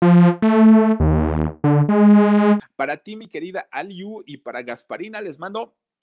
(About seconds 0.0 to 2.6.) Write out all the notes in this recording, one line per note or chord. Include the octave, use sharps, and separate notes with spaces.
F3
A3
D#2
D3
G#3